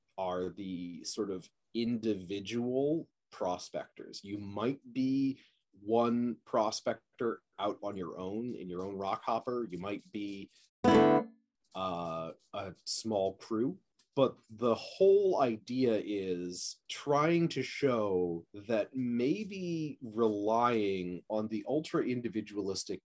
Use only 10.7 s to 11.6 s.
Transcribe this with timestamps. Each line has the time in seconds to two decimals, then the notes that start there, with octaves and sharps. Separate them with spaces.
10.84 B3
10.88 E4
10.91 D3
10.94 A3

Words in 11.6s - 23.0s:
uh, a small crew. But the whole idea is trying to show that maybe relying on the ultra individualistic